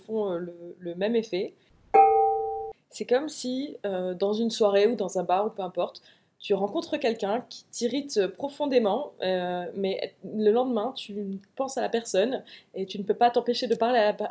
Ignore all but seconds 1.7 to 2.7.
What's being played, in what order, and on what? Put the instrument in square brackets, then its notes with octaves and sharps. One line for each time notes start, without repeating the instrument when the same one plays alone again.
[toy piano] A4 A#4 G5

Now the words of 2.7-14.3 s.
C'est comme si, euh, dans une soirée ou dans un bar ou peu importe, tu rencontres quelqu'un qui t'irrite profondément, euh, mais le lendemain, tu penses à la personne et tu ne peux pas t'empêcher de parler